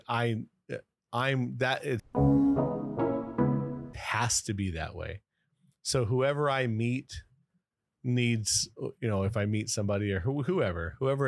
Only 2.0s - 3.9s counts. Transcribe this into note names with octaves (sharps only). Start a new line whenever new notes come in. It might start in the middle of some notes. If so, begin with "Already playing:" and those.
C#2 C#3 G#3 B3 C#4
C#3 E3 G#3 B3 D#4
A#2 A#3 C#4 E4
E2 C#3 G#3 B3 E4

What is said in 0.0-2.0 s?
I I'm that it